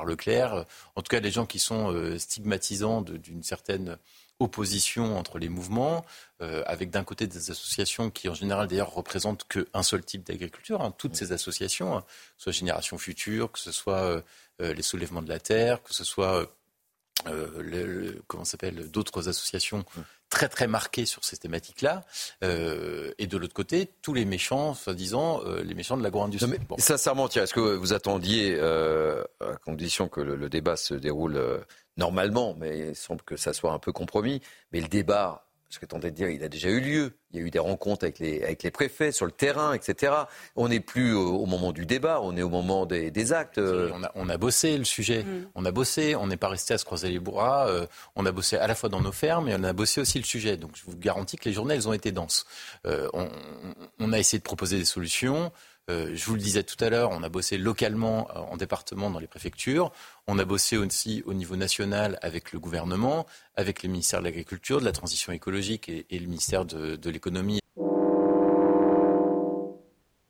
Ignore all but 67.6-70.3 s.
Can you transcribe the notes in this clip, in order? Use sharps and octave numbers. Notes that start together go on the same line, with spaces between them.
F3 G3 D4 D#4 B4